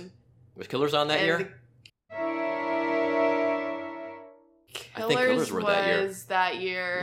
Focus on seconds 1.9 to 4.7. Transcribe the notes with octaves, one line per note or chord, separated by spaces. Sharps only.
D4 E4 A#4 C#5 E5